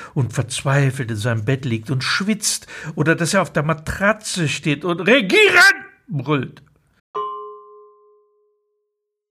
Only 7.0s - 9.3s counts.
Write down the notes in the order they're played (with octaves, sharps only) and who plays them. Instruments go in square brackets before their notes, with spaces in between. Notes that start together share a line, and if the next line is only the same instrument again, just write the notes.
[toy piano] G#4 C6 D6